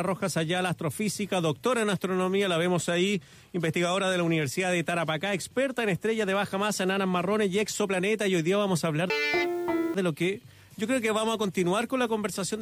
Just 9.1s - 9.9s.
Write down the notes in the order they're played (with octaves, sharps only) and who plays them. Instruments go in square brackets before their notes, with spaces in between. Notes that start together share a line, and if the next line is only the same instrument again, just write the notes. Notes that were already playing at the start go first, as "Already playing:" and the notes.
Already playing: [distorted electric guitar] D4 [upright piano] A4
[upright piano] F4
E4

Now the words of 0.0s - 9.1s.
Rojas Ayala, astrofísica, doctora en astronomía, la vemos ahí, investigadora de la Universidad de Tarapacá, experta en estrellas de baja masa, enanas marrones y exoplanetas, y hoy día vamos a hablar